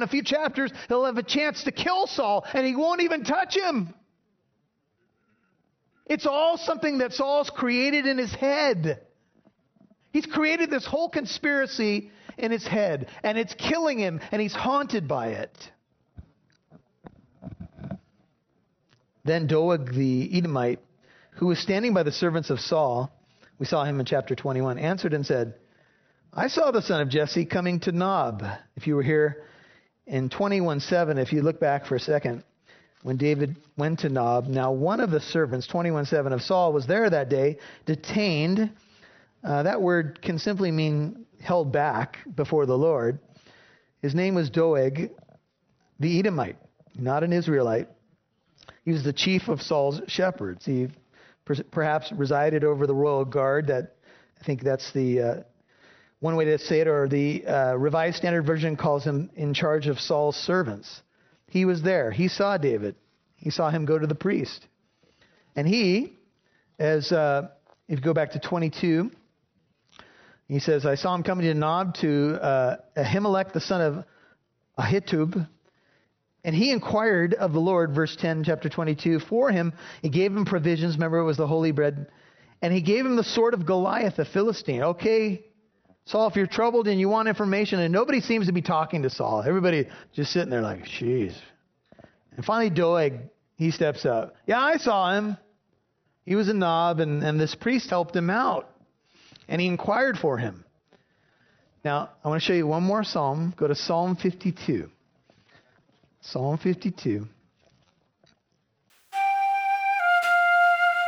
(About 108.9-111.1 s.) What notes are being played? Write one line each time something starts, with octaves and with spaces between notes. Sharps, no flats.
G5
F5
F5